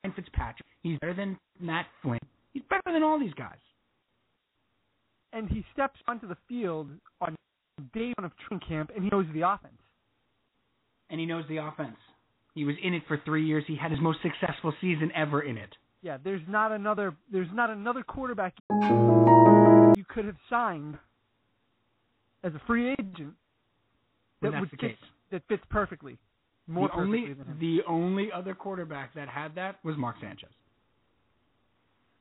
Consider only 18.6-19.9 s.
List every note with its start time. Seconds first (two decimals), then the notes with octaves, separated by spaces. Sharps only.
18.70 G#3 G#5
18.89 A#2
19.08 E4
19.27 E4 A#5
19.46 G#3
19.65 E4